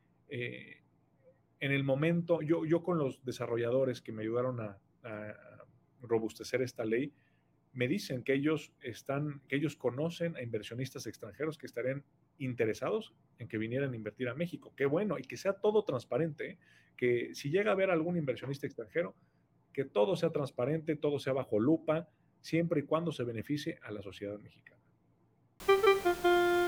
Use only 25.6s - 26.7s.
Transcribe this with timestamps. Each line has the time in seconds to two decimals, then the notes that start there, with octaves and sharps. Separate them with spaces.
25.69 G4
25.83 A4
25.87 G4
26.05 F4
26.24 F4